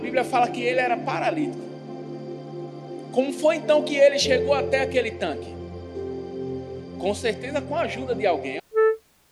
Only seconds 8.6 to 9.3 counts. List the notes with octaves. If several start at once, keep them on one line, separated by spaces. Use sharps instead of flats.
A4